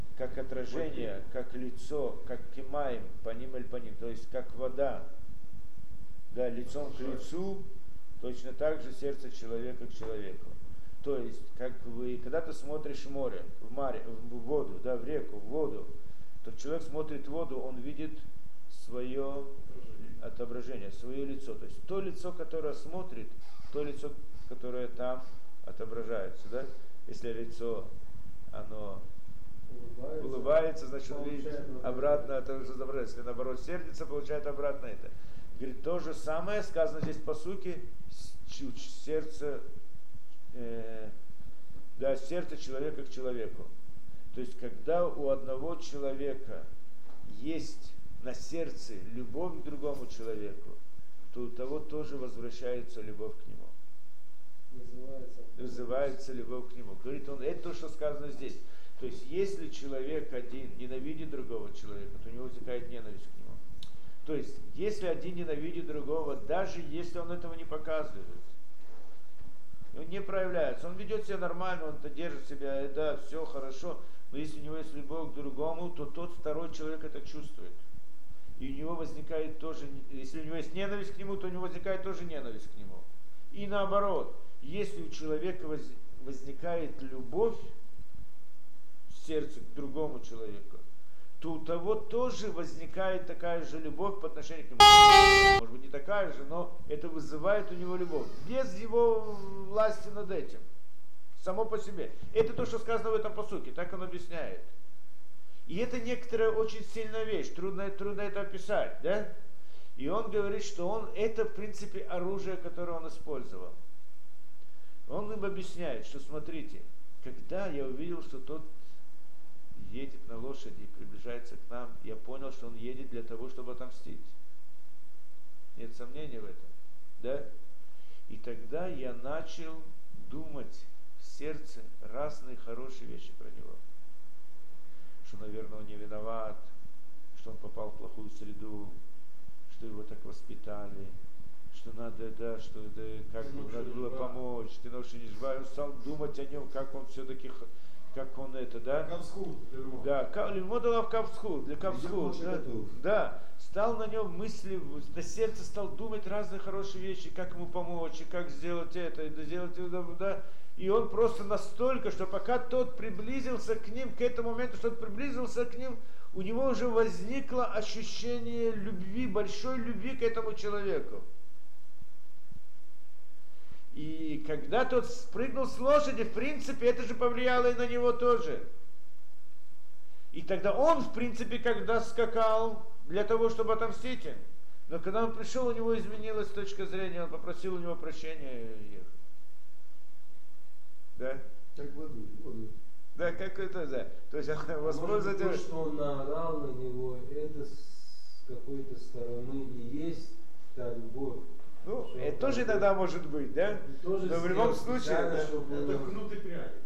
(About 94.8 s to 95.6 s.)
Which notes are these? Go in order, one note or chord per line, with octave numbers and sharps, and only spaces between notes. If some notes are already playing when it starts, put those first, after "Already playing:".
Already playing: G#4
G4